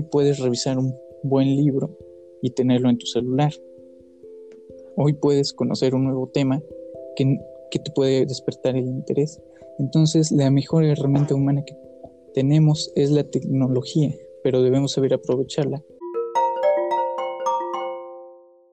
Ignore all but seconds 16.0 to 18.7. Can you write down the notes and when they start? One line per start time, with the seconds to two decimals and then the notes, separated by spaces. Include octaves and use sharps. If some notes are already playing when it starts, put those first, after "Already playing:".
Already playing: F4
16.14 A#4
16.35 C5 F5 A#5
16.56 C5
16.63 D5 G5
16.77 F4
16.91 F5 A#5
16.97 C5
17.18 C5 G5 C6
17.40 C5
17.46 A#5 D6
17.60 F4
17.74 G5 C6
17.80 C5